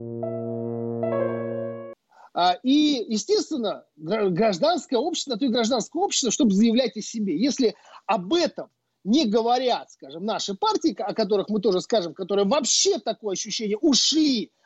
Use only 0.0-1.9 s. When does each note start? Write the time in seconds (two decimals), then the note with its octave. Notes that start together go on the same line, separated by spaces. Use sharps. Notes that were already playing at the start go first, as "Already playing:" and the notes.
Already playing: A#2
0.23 E5
1.03 E5
1.12 C#5
1.20 C5
1.28 C#5